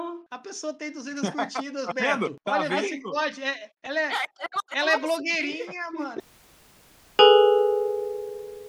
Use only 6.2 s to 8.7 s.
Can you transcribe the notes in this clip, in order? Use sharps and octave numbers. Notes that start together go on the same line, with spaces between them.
G#4 A4 B4 G#5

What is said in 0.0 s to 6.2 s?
A pessoa tem 200 curtidas, Beto. Tá Olha, você pode. É, ela, é, ela é blogueirinha, mano.